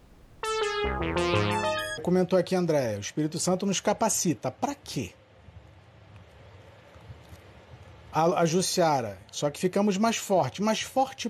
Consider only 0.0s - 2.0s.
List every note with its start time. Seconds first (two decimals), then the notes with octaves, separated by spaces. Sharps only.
0.43 A4
0.61 G#4
0.84 C2
1.00 E2
1.16 F3
1.33 G#2
1.50 A5
1.63 D#5
1.77 G#6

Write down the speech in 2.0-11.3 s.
comentou aqui André, o Espírito Santo nos capacita. Para quê? A, a Jussiara, só que ficamos mais forte. Mais forte